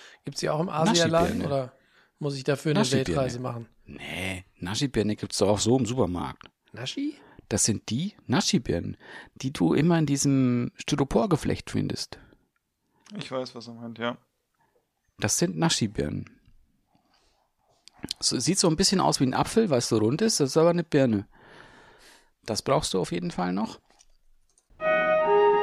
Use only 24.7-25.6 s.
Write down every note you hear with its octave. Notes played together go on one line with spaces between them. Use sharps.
D#5 F#5
G#4 A#5